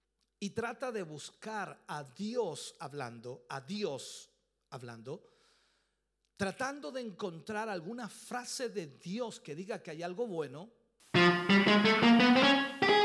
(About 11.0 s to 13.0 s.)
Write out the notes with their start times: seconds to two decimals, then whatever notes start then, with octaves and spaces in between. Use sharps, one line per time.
11.16 F3
11.50 G3
11.68 G#3
11.85 A3
12.03 A#3
12.20 B3
12.36 C4
12.43 C#4
12.83 G4
12.89 G#4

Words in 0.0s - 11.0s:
y trata de buscar a Dios hablando, a Dios hablando, tratando de encontrar alguna frase de Dios que diga que hay algo bueno,